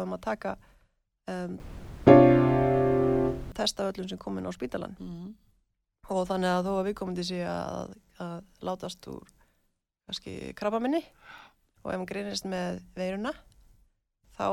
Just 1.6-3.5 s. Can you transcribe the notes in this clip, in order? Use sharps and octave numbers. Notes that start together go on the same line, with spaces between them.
C3 D4 F4 C#5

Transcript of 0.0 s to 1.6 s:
þeim að taka um,